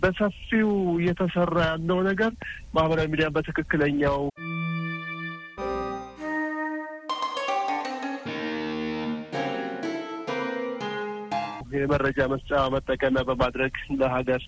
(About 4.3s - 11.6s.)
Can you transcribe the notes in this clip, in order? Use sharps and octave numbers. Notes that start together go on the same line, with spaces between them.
E3 D5
A#1 G3 C4 G4 D#6
D#4
C6
C6
C#5
G4
D3
C4
C#4
A#3 D#4
F#3 G3 A#3 C4 C#4
E4 A4
A#3 C4 B4
G#3
G#2 F5 G#5 A5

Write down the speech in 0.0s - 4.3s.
በሰፊው እየተሰራ ያለው ነገር ማህበራዊ ሚዲያን በትክክለኛው